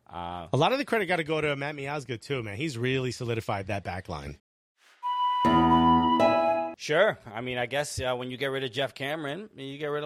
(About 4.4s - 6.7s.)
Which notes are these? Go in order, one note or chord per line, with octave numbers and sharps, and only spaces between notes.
B5
E2
B5
E5 G#5